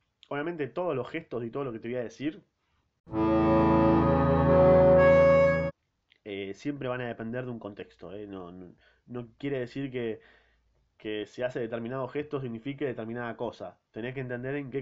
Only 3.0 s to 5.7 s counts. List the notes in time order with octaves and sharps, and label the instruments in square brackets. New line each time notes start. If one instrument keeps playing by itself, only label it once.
[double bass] E2 C#3 [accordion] A2
[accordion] F#3
C#5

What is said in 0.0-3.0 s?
obviamente todos los gestos y todo lo que te voy a decir